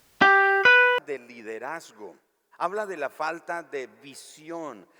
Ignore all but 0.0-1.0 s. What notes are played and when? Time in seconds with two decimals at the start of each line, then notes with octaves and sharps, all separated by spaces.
0.22 G4
0.65 B4